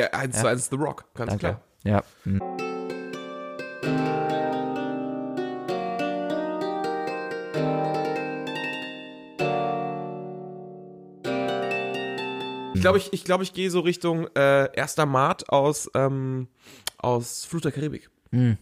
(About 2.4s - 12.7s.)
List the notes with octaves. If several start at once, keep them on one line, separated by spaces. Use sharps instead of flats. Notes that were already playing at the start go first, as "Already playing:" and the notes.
Already playing: F#3 A3 C4
A4
C5
D5
C5
C3 D#3 A3 C4 C5
A4
A#4
D#4
D#4
D4
F#4
F#3 A#3
D4
D#4
G4
A#4
C5
A#4
D#3 G3 C4 A4
A#4
A4
A#4
C5
A5
A#5
A5
A#5
A5
D3 F#3 A#3 A5
C3 G3 A#3 G5
F#5
A#5
A5
A#5
A5
A5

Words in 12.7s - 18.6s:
Ich glaube, ich, ich, glaube, ich gehe so Richtung äh, erster Mart aus, ähm, aus Flut der Karibik. Hm.